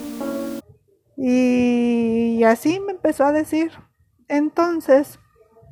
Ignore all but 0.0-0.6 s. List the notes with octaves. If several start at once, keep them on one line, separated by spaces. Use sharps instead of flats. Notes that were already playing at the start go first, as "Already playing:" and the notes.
Already playing: A#3 D4
C#4 E4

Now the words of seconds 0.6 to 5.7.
Y así me empezó a decir. Entonces,